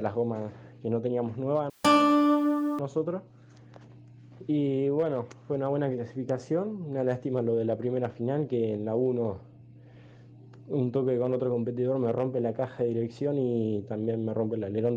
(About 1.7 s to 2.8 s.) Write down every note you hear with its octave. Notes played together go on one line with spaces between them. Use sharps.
D4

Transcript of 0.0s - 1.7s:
las gomas que no teníamos nuevas